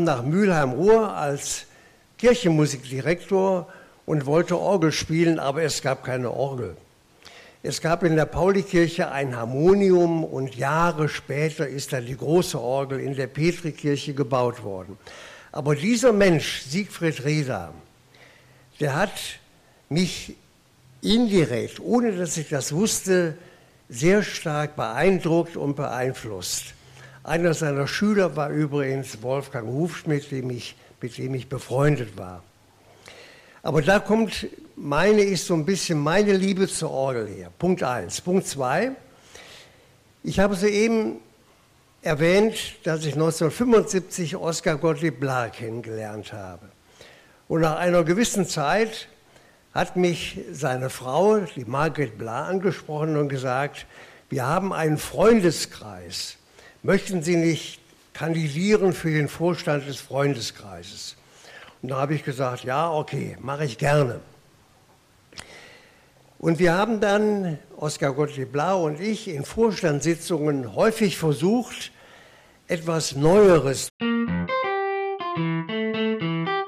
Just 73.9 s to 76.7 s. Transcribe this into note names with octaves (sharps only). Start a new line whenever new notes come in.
A#3
F2
C5
G4
F4
E3
A3
A3
E3
G4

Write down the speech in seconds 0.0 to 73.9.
nach Mülheim-Ruhr als Kirchenmusikdirektor und wollte Orgel spielen, aber es gab keine Orgel. Es gab in der Paulikirche ein Harmonium und Jahre später ist dann die große Orgel in der Petrikirche gebaut worden. Aber dieser Mensch, Siegfried Reda, der hat mich indirekt, ohne dass ich das wusste, sehr stark beeindruckt und beeinflusst. Einer seiner Schüler war übrigens Wolfgang Hufschmidt, dem ich, mit dem ich befreundet war. Aber da kommt, meine ist so ein bisschen meine Liebe zur Orgel her. Punkt eins. Punkt zwei. Ich habe soeben erwähnt, dass ich 1975 Oskar Gottlieb Bla kennengelernt habe. Und nach einer gewissen Zeit hat mich seine Frau, die Margret Bla, angesprochen und gesagt, wir haben einen Freundeskreis. Möchten Sie nicht kandidieren für den Vorstand des Freundeskreises? Und da habe ich gesagt, ja, okay, mache ich gerne. Und wir haben dann, Oskar Gottlieb Blau und ich, in Vorstandssitzungen häufig versucht, etwas Neueres